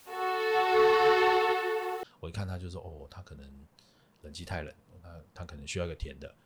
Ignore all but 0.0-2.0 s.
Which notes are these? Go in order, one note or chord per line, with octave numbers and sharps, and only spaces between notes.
F#4 A4